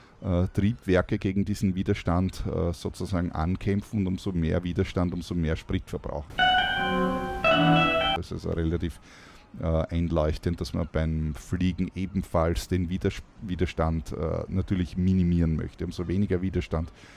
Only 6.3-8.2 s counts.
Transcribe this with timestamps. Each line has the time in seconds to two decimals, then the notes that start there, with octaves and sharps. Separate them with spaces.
6.39 F#5
6.58 G5
6.77 F#3 C4
7.44 E5
7.51 E3 B3 D4 F#5
7.76 E5
8.01 G5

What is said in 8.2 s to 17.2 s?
Es ist also relativ äh, einleuchtend, dass man beim Fliegen ebenfalls den Widers Widerstand äh, natürlich minimieren möchte. Umso weniger Widerstand,